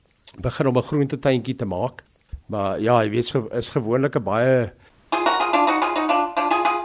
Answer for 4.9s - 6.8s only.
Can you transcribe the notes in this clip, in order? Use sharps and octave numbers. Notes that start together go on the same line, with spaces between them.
F4 G#4
F#4 A#4
F4 G#4
D4 F4
D#4 F#4
F4 G#4
D#4 F#4
D4 F4
D4 F4
F4 G#4
F4 G#4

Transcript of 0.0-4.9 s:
begin om 'n groentetuintjie te maak. Maar ja, jy weet so is gewoonlik 'n baie